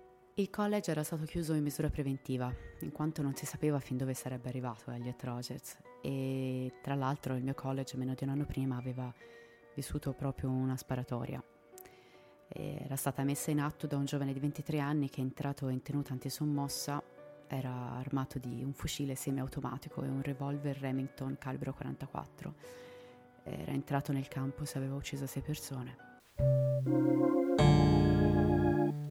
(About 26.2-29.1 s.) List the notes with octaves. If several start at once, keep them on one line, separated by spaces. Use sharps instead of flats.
C3 D5
C#4 D#4 F4 C5
A#1 F#2 D3 G#3 D4 F4 G#5